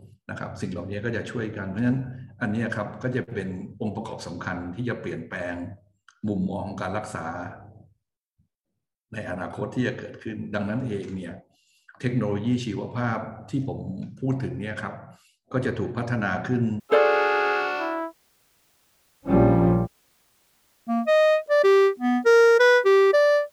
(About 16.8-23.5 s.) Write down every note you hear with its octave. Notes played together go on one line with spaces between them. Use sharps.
D4 F#4 G#4 A4 C5 D5 F6
E4
A#1 F3 G3 C#4
A#3
D#5
D5
G4
B3
A#4
B4
G4
D5